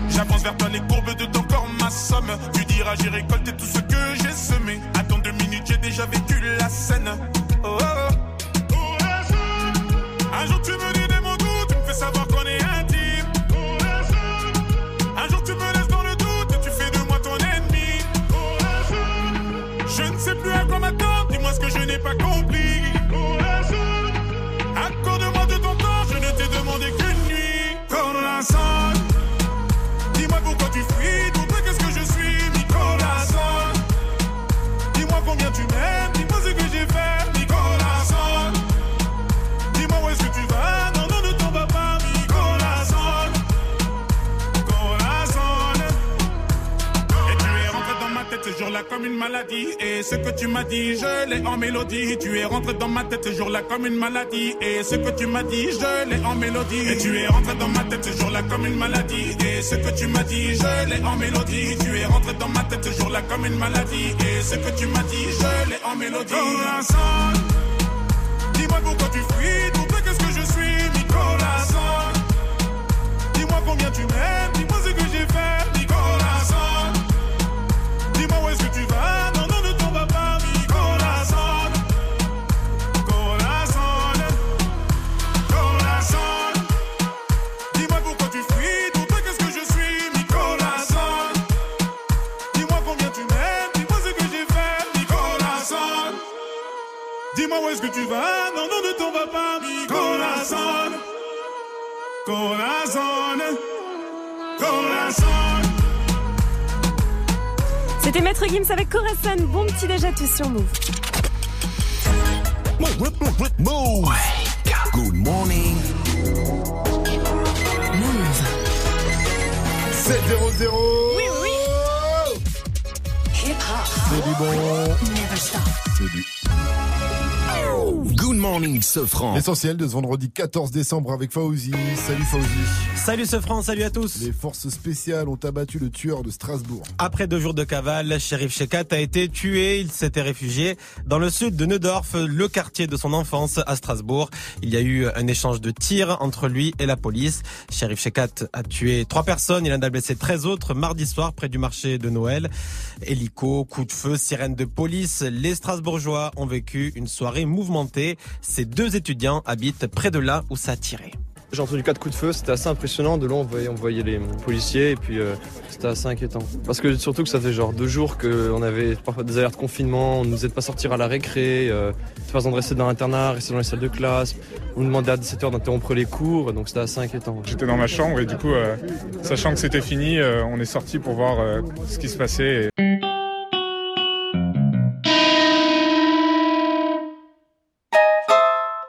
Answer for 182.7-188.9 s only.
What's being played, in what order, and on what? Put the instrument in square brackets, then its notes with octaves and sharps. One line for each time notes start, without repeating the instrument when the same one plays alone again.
[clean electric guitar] G3
G4
F#4
F#4
F2
C#2
B1
[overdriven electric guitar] D#4 E4
[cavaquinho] D#5 G#5 A#5
C5 E5 A5 D#6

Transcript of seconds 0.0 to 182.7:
J'avance vers toi les courbes de ton corps, ma somme. Tu diras, j'ai récolté tout ce que j'ai semé. Attends deux minutes, j'ai déjà vécu la scène. Oh, oh, oh. Un jour tu me dis des mots doux, tu me fais savoir qu'on est je n'ai pas compris. Accorde-moi de ton temps, je ne t'ai demandé qu'une nuit. Corazon, comme une maladie. Et ce que tu m'as dit, je l'ai en mélodie. Tu es rentré dans ma tête ce jour-là comme une maladie. Et ce que tu m'as dit, je l'ai en mélodie. Et tu es rentré dans ma tête ce jour-là comme une maladie. Et ce que tu m'as dit, je l'ai en mélodie. Tu es rentré dans ma tête ce jour-là comme une maladie. Et ce que tu m'as dit, je l'ai en mélodie. Dis-moi pourquoi tu fuis. Toi, qu'est-ce que je suis, Nicolas. Dis-moi combien tu m'aimes, où est-ce que tu vas, non, non, ne t'en vas pas, Nicolas Son. Corazon, corazon. C'était Maître Gims avec Corazon. Bon petit déj à tous sur Move. Move. Good morning. 7-0-0. Oui, oui. Hip hop. C'est du bon. Never stop. C'est du. Ooh. Good morning, Sofran. L'essentiel de ce vendredi 14 décembre avec Fauzi. Salut Fauzi. Salut ce France, salut à tous. Les forces spéciales ont abattu le tueur de Strasbourg. Après deux jours de cavale, Shérif Shekat a été tué. Il s'était réfugié dans le sud de Neudorf, le quartier de son enfance à Strasbourg. Il y a eu un échange de tirs entre lui et la police. Shérif Shekat a tué trois personnes. Il en a blessé 13 autres mardi soir près du marché de Noël. Hélico, coup de feu, sirène de police. Les Strasbourgeois ont vécu une soirée mouvementée. Ces deux étudiants habitent près de là où ça a tiré. J'ai entendu quatre coups de feu, c'était assez impressionnant. De loin, on voyait, on voyait les policiers et puis euh, c'était assez inquiétant. Parce que surtout que ça fait genre deux jours qu'on avait parfois des alertes de confinement, on nous aide pas sortir à la récré, euh, de façon de rester dans l'internat, rester dans les salles de classe. On nous demandait à 17h d'interrompre les cours, donc c'était assez inquiétant. J'étais dans ma chambre et du coup, euh, sachant que c'était fini, euh, on est sorti pour voir euh, ce qui se passait.